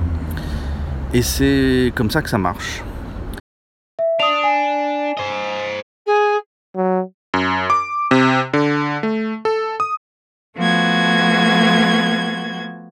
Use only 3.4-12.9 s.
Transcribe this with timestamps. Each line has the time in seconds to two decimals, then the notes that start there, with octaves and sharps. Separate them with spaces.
3.99 E5
4.20 D4 D#6 F7
4.44 G#5
5.17 C5 D#5
6.06 G#4
6.76 F#3
7.34 F#2
7.70 D6
8.11 C3
8.53 D3
9.03 A3
9.45 A4
9.80 D#6
10.58 F3 A3 B3 F#4 G#6